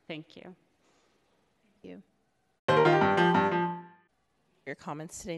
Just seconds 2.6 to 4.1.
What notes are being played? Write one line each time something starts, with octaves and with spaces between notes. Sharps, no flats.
D#2 C5
A#4
D#3 F4
G4
G2
F3
G2
F3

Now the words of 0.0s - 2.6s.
Thank you. Thank you.